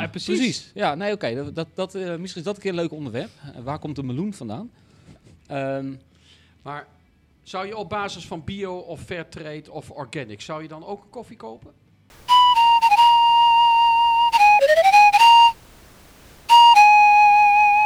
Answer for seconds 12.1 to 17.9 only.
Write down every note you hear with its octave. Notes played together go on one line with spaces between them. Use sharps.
B5
A#5
A#5
G#5
A#5
A#5
G#5
C#5
D#5
E5
G5
G#5
G#5
A#5
A#5
G#5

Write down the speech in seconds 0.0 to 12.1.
vandaan. Ja, precies. Ja, nee, oké. dat, dat, dat, misschien is dat een keer een leuk onderwerp. Waar komt de meloen vandaan? Ehm, Maar zou je op basis van bio of fair trade of organic, zou je dan ook een koffie kopen?